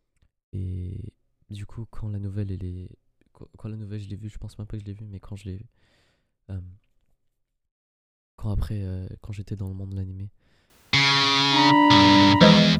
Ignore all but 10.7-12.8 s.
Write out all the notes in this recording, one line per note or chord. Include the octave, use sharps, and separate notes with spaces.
C#3
D4 A#5 B5
B1 G2
E2 E3 F3 G#3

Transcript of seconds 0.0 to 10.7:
Et du coup, quand la nouvelle, elle est... quand la nouvelle, je l'ai vue, je pense même pas que je l'ai vue, mais quand je l'ai. Euh, quand après, euh, quand j'étais dans le monde de l'animé